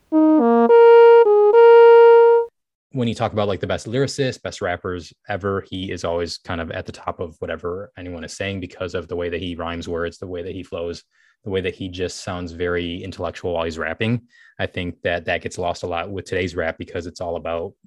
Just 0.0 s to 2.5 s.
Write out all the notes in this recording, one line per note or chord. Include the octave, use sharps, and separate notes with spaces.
D#4
A#3
A#4
G#4
A#4